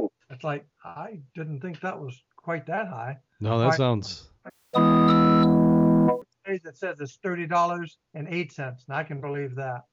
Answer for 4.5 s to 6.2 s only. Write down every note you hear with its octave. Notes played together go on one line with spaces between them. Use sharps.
E3 G#3 B3 E4 D#6
E6